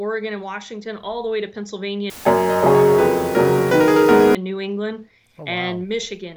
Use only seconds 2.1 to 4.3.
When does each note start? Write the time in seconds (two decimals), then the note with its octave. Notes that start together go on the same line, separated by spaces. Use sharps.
2.25 F#2 G#5
2.50 D#5
2.62 C#3 F#3 C#4 G#4
2.75 C#5
2.98 F2 B4
3.35 C#3 F#3 A#4
3.71 D#3 B4
3.80 A#4
3.88 G#4
3.96 A#4
4.08 G#3 B3 A#4